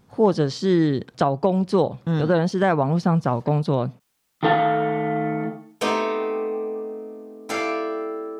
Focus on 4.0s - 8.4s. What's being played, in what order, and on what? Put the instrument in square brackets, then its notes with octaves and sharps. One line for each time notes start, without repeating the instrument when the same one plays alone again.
[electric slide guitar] D#3 A3 A4 F5
[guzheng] A3 B3 C4 D#4 G4
E4 G4 A4 D5 F5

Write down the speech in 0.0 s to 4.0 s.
或者是找工作，嗯、有的人是在网络上找工作。